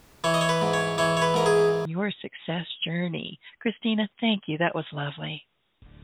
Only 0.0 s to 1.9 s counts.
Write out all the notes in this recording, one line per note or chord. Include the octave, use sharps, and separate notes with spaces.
E3 C#5
D#5
C#5
B4
G#2
C#5
E3 C#5
C#5
B4
G#2 A#4
G#4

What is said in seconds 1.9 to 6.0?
your success journey. Christina, thank you. That was lovely.